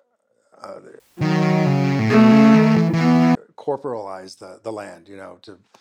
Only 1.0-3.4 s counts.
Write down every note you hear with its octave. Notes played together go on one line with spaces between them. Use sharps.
D#3 F#3
C#3
A2
B2 A3
C#3
D#3
E3
E3
B3